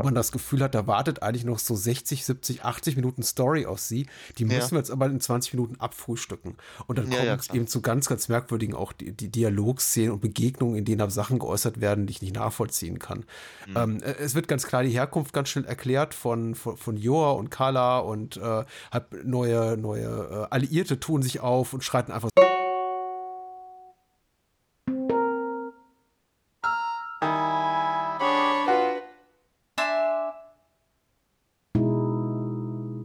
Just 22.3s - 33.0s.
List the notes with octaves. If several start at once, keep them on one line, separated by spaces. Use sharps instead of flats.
F#4 C#5
C4
A#4
A#5 E6 F6
D#3 G3 E4 E5 G#5
D4 G4 G#4 C#5 F#5 B5
A#2 F4 F#4 B4
D4 E5 G#5 C6
B2 G#3 D#4 E4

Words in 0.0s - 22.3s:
Und man das Gefühl hat, da wartet eigentlich noch so 60, 70, 80 Minuten Story auf sie. Die Ja. müssen wir jetzt aber in 20 Minuten abfrühstücken. Und dann Ja, kommt ja, es eben zu ganz, ganz merkwürdigen auch die, die Dialogszenen und Begegnungen, in denen da Sachen geäußert werden, die ich nicht nachvollziehen kann. Mhm. Ähm, äh, es wird ganz klar die Herkunft ganz schnell erklärt von, von, von Joa und Carla und äh, hat neue, neue äh, Alliierte tun sich auf und schreiten einfach